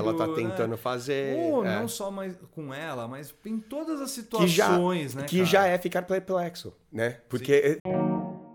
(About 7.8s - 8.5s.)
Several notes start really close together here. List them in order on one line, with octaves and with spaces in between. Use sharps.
F#3 D#3 A#3